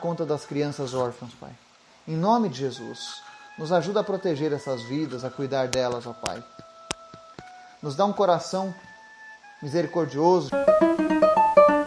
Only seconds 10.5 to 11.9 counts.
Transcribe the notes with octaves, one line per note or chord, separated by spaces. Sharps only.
C#4
D#5
E4
D#4
D#4
D#5
A5
D5
D4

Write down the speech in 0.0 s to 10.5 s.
conta das crianças órfãs, Pai. Em nome de Jesus, nos ajuda a proteger essas vidas, a cuidar delas, ó Pai. Nos dá um coração misericordioso,